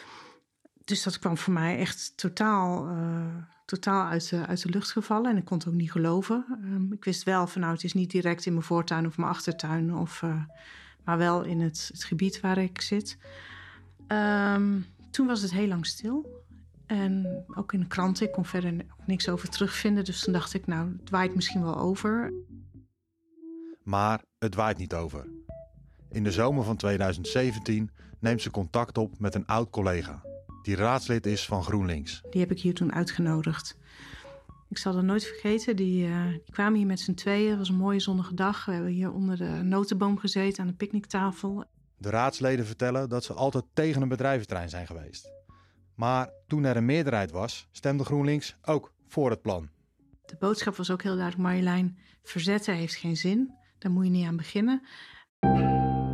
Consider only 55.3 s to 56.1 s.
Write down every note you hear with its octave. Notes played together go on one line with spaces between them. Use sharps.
C2 C3 D#3 G5